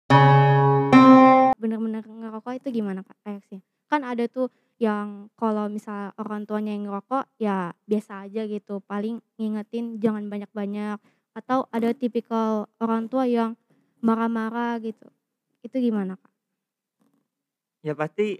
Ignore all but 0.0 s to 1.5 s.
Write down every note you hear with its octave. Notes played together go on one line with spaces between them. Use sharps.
C#3
C4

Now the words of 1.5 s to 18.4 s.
bener-bener ngerokok itu gimana Kak reaksinya? Kan ada tuh yang kalau misal orang tuanya yang ngerokok, ya biasa aja gitu, paling ngingetin jangan banyak-banyak, atau ada tipikal orang tua yang marah-marah gitu, itu gimana Kak? Ya pasti,